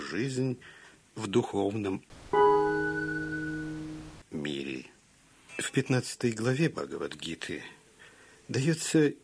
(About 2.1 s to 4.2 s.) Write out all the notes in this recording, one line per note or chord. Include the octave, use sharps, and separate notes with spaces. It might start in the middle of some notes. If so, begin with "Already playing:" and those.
D#3 G#4 B5 F#6